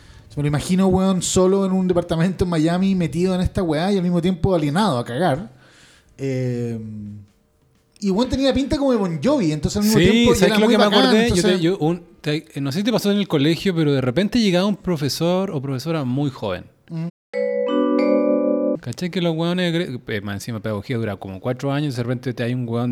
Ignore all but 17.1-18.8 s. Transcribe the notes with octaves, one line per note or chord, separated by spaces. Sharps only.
G#3 B4 C#5
B3 D4 F#4
G#3 C5 D5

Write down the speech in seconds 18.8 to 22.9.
¿Cachai? Que los hueones, eh, más encima pedagogía dura como cuatro años y de repente te hay un hueón